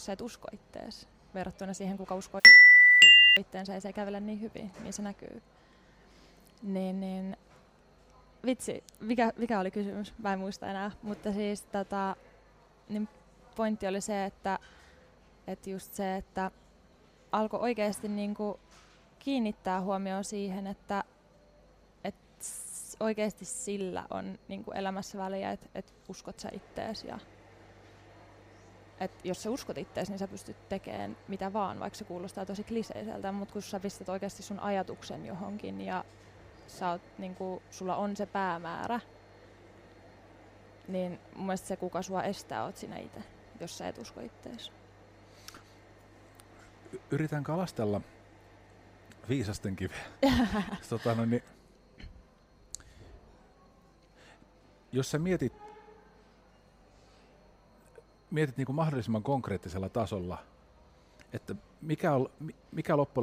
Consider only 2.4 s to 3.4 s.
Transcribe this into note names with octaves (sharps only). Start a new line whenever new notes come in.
B6
F7